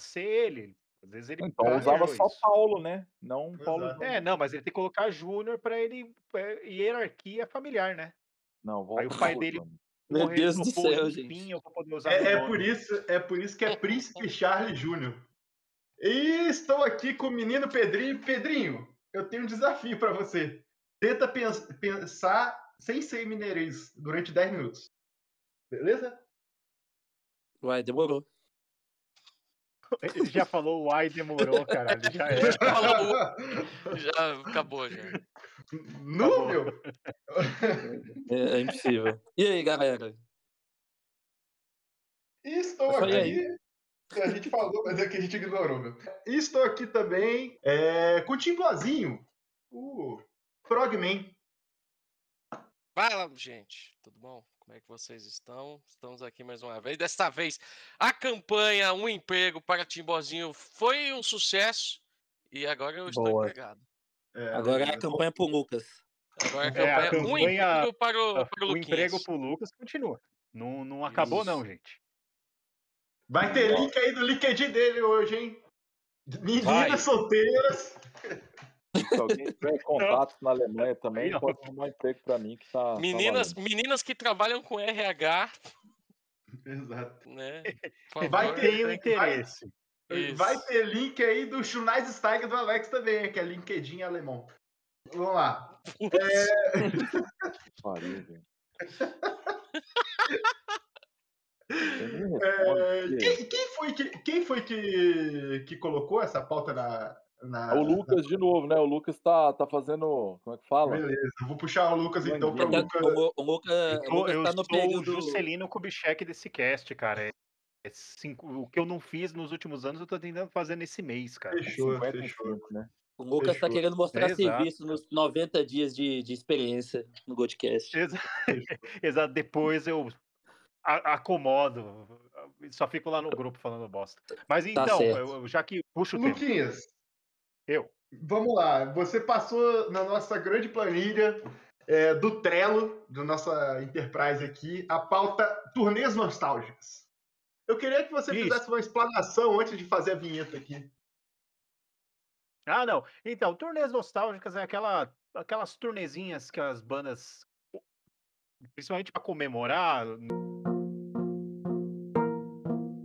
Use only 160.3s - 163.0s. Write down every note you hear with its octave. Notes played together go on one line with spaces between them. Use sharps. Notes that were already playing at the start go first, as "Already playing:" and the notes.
Already playing: F3 A#3 A#4
F3 A#3
F3 A#3
F3 A#3
E3 A#3 A#4
E3 A#3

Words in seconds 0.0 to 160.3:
ser ele. Às vezes ele. Então usava só isso. Paulo, né? Não Pois Paulo é. É, não, mas ele tem que colocar Júnior pra ele. é, hierarquia familiar, né? Não, volta Aí o pai dele- Júnior. Meu Morreu, Deus do céu, gente. eu vou poder usar É, é por isso, é por isso que é Príncipe Charles Júnior. E estou aqui com o menino Pedrinho. Pedrinho, eu tenho um desafio para você. Tenta pens- pensar sem ser mineirês durante 10 minutos. Beleza? Vai, demorou. Ele já falou o ai demorou, caralho. Já é. Falou, já acabou, já. Nu, meu. É, é impossível. E aí, galera? E estou aqui. A gente falou, mas é que a gente ignorou, meu. E estou aqui também é, com o Tim Blazinho, o Frogman. Fala, gente, tudo bom? Como é que vocês estão? Estamos aqui mais uma vez. Desta vez, a campanha Um Emprego para Timbozinho foi um sucesso e agora eu estou Boa. empregado. É, Agora é a campanha pro Lucas. Agora a É, a campanha, Um campanha- Emprego para o, para o o emprego pro Lucas continua. Não, não acabou, Isso. não, gente. Vai ter link aí do LinkedIn dele hoje, hein? Meninas Vai. solteiras. Se alguém tiver contato na Alemanha também, não. pode arrumar um emprego pra mim que tá. tá Meninas, valendo. meninas que trabalham com RH, Exato. né? Vai ter- interesse. Isso. Vai ter link aí do Schneidsteiger do Alex também, que é LinkedIn alemão. Vamos lá. É, porque quem, quem foi, que, quem foi que, que colocou essa pauta na. Na é O Lucas de novo, né? O Lucas tá, tá fazendo. Como é que fala? Beleza, eu vou puxar o Lucas então para o Tá- Lucas. O, Lu- o Luca, Eu, o tô, Lucas eu tá no sou o período. Juscelino Kubitschek desse cast, cara. É, é cinco- o que eu não fiz nos últimos anos, eu tô tentando fazer nesse mês, cara. Fechou, 55, fechou. né? O Lucas tá Fechou. querendo mostrar É, exato. serviço nos 90 dias de, de experiência no Godcast. Exa- Exato, depois eu a- acomodo. Só fico lá no grupo falando bosta. Mas então, certo. eu- já que puxo o tempo, Luquinhas, eu. vamos lá. Você passou na nossa grande planilha é, do Trello, da nossa Enterprise aqui, a pauta turnês nostálgicas. Eu queria que você Isso. fizesse uma explanação antes de fazer a vinheta aqui. Ah, não. Então, turnês nostálgicas é aquela, aquelas turnezinhas que as bandas, principalmente para comemorar o